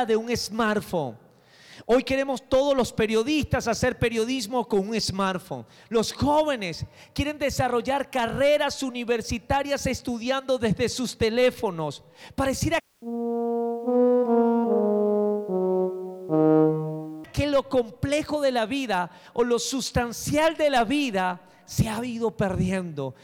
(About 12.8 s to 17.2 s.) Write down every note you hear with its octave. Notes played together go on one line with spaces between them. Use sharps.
A#3
B3
A#3
G#3
F#3
D#3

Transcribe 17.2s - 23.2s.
que lo complejo de la vida o lo sustancial de la vida se ha ido perdiendo